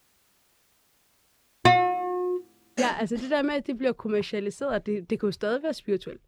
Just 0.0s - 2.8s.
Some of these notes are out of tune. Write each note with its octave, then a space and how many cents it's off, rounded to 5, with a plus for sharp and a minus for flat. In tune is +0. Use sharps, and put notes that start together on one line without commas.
F#4 -45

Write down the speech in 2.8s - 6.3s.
altså det der med, at det bliver kommercialiseret, det, det kan jo stadig være spirituelt.